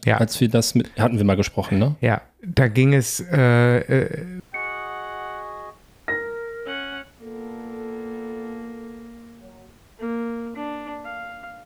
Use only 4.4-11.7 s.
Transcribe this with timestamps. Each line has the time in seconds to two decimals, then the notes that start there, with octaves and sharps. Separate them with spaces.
4.54 F#4 G#4 D#5 F#5 C#7
6.08 A#4 A#6
6.66 C#4 F#5
7.21 A#2 A#3 B3 A4
9.40 F#3
10.00 A#3
10.56 D4
11.05 F5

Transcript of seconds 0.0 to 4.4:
Ja. Als wir das mit, hatten wir mal gesprochen, ne? Ja, da ging es, äh, äh,